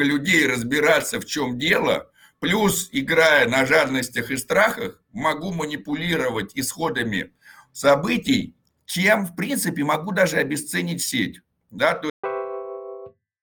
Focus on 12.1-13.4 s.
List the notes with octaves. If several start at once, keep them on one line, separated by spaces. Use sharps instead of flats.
G4 B4 C5 E5 C#6